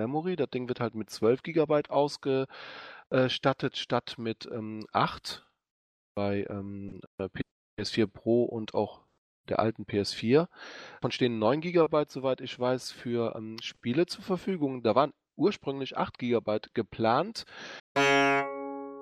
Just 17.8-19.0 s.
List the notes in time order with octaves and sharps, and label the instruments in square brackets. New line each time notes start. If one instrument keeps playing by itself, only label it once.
[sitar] C#3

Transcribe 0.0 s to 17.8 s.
Memory. Das Ding wird halt mit 12 GB ausgestattet statt mit ähm, 8 bei ähm, PS4 Pro und auch der alten PS4. Von stehen 9 GB, soweit ich weiß, für ähm, Spiele zur Verfügung. Da waren ursprünglich 8 GB geplant.